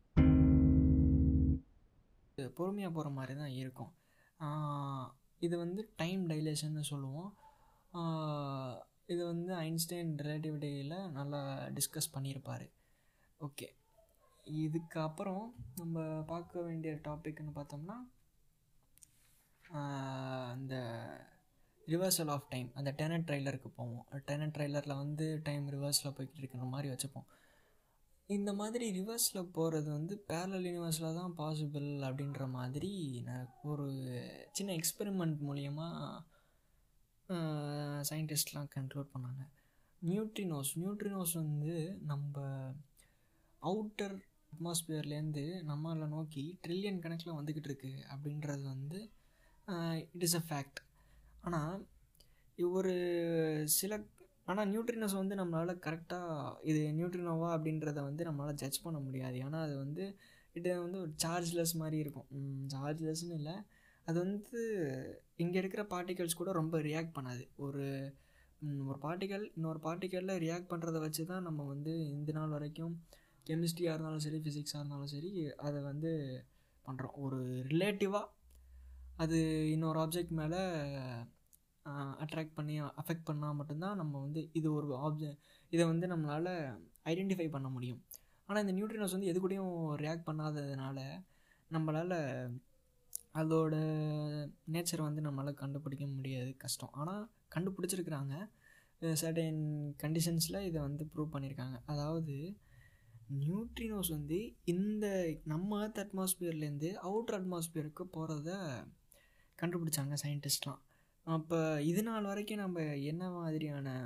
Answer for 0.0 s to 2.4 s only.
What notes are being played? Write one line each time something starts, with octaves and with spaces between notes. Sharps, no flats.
F1 D2 D#3 C4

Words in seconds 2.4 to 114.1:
பொறுமையாக போகிற மாதிரி தான் இருக்கும். இது வந்து டைம் டைலேஷன்னு சொல்லுவோம். இது வந்து ஐன்ஸ்டைன் ரிலேட்டிவிட்டியில் நல்லா டிஸ்கஸ் பண்ணியிருப்பார் ஓகே. இதுக்கப்புறம் நம்ம பார்க்க வேண்டிய டாபிக்னு பார்த்தோம்னா அந்த ரிவர்சல் ஆஃப் டைம் அந்த டெனட் ட்ரைலருக்கு போவோம். டெனட் ட்ரைலரில் வந்து டைம் ரிவர்ஸில் போய்கிட்டு இருக்கிற மாதிரி வச்சுப்போம். இந்த மாதிரி ரிவர்ஸில் போகிறது வந்து பேரல் யூனிவர்ஸில் தான் பாசிபிள் அப்படின்ற மாதிரி நான் ஒரு சின்ன எக்ஸ்பெரிமெண்ட் மூலியமாக சயின்டிஸ்ட்லாம் கன்க்ளூட் பண்ணாங்க. நியூட்ரினோஸ் நியூட்ரினோஸ் வந்து நம்ம அவுட்டர் அட்மாஸ்பியர்லேருந்து நம்மளை நோக்கி ட்ரில்லியன் கணக்கில் வந்துக்கிட்டு இருக்கு அப்படின்றது வந்து இட் இஸ் அ ஃபேக்ட் ஆனால் ஒரு சில ஆனால் நியூட்ரினோஸ் வந்து நம்மளால் கரெக்டாக இது நியூட்ரினோவா அப்படின்றத வந்து நம்மளால் ஜட்ஜ் பண்ண முடியாது. ஏன்னா அது வந்து இது வந்து ஒரு சார்ஜ்லெஸ் மாதிரி இருக்கும். சார்ஜ்லெஸ்னு இல்லை. அது வந்து இங்கே இருக்கிற பார்ட்டிகல்ஸ் கூட ரொம்ப ரியாக்ட் பண்ணாது. ஒரு ஒரு பார்ட்டிக்கல் இன்னொரு பார்ட்டிக்கலில் ரியாக்ட் பண்ணுறத வச்சு தான் நம்ம வந்து இந்த நாள் வரைக்கும் கெமிஸ்ட்ரியாக இருந்தாலும் சரி ஃபிசிக்ஸாக இருந்தாலும் சரி அதை வந்து பண்ணுறோம் ஒரு ரிலேட்டிவாக அது இன்னொரு ஆப்ஜெக்ட் மேலே அட்ராக்ட் பண்ணி அஃபெக்ட் பண்ணால் மட்டும்தான் நம்ம வந்து இது ஒரு ஆப்ஜெக்ட் இதை வந்து நம்மளால் ஐடென்டிஃபை பண்ண முடியும். ஆனால் இந்த நியூட்ரினோஸ் வந்து எது கூடயும் ரியாக்ட் பண்ணாததுனால நம்மளால் அதோட நேச்சர் வந்து நம்மளால் கண்டுபிடிக்க முடியாது. கஷ்டம். ஆனால் கண்டுபிடிச்சிருக்கிறாங்க. சர்டன் கண்டிஷன்ஸில் இதை வந்து ப்ரூவ் பண்ணியிருக்காங்க அதாவது நியூட்ரினோஸ் வந்து இந்த நம்ம ஏர்த் அட்மாஸ்பியர்லேருந்து அவுட்ரு அட்மாஸ்பியருக்கு போகிறத கண்டுபிடிச்சாங்க சயின்டிஸ்ட்லாம் அப்போ இது நாள் வரைக்கும் நம்ம என்ன மாதிரியான